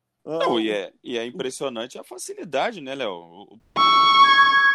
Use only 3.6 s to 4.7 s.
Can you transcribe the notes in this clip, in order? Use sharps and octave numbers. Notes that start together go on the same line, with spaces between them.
C#6 E6
G#6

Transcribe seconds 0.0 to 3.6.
Não, Ah, e é, e é impressionante a facilidade, né, Léo?